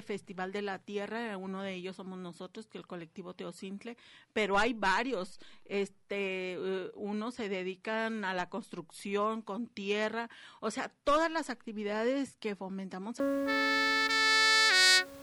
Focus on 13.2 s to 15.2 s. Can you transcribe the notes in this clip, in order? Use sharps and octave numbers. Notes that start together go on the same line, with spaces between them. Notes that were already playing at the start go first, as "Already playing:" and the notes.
Already playing: C#4
A4
A4
F#4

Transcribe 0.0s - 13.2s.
Festival de la Tierra, uno de ellos somos nosotros, que el colectivo Teocintle, pero hay varios, este, eh, unos se dedican a la construcción con tierra, o sea, todas las actividades que fomentamos